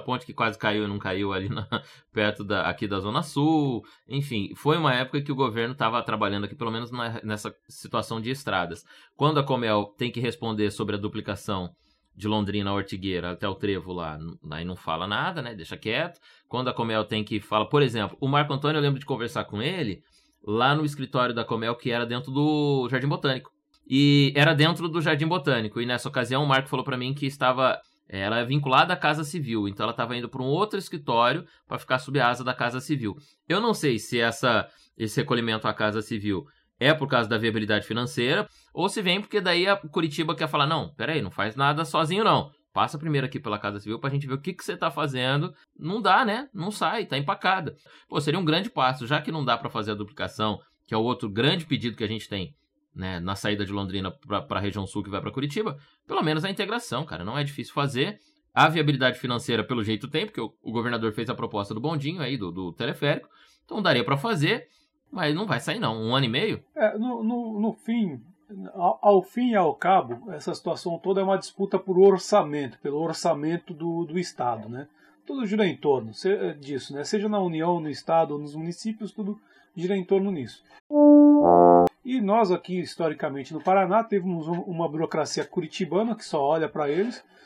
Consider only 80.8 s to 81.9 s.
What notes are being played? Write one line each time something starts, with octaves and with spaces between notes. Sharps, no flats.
D4
F2